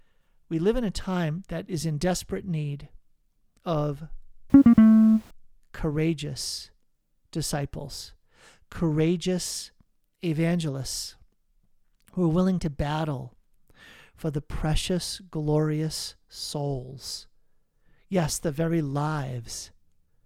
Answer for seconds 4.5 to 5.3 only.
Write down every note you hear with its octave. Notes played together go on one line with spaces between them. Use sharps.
C#4
A#3
A3